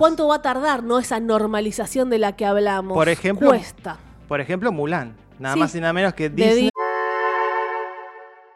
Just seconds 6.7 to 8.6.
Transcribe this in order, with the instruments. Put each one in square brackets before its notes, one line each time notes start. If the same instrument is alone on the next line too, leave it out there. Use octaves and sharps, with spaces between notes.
[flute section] F#4 A4 C#5 C6